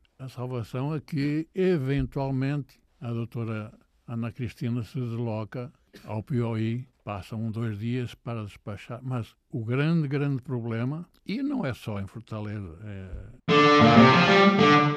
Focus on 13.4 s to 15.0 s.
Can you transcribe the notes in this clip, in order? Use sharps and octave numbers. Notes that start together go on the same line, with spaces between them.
D3
A#2
C3
F3
G3
D3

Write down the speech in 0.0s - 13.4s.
A salvação é que, eventualmente, a doutora Ana Cristina se desloca ao Piauí, passam um, dois dias para despachar. Mas o grande, grande problema, e não é só em Fortaleza, é,